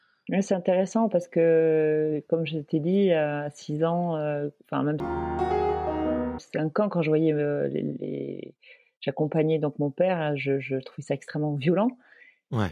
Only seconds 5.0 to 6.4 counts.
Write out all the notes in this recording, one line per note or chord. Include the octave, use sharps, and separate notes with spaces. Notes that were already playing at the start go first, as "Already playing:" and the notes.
Already playing: D#2 C#3 F#3 F4
F#4
G#4
F#4
D#4
B3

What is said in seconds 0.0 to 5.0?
Oui, c'est intéressant parce que, comme je t'ai dit, à 6 ans, euh, enfin même